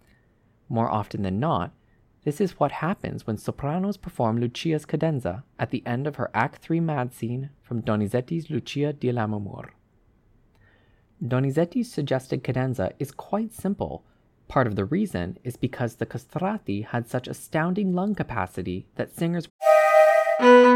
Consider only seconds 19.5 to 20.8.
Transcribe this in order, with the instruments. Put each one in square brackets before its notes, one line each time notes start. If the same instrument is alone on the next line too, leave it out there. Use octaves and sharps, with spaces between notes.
[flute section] D#5 E5 G5
[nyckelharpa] B3 B4